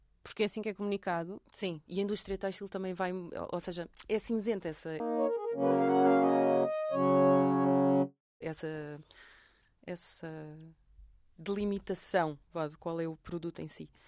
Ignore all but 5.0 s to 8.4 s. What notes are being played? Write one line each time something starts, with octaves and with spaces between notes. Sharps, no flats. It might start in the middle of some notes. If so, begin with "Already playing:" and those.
Already playing: A#3 D#4
C#5
A#4
G#4
A#4
C#3 F#3 A#3 C#4
B4
A#4
F5
F#5
F5
D#5
C#3 F#3 C#4 C#5